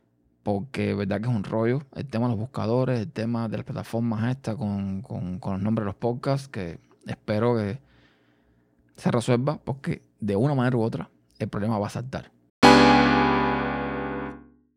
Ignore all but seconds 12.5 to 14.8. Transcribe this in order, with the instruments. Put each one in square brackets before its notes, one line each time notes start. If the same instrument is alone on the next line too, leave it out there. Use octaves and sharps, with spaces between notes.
[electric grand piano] C#2 B3 D4 G4 G#5 B5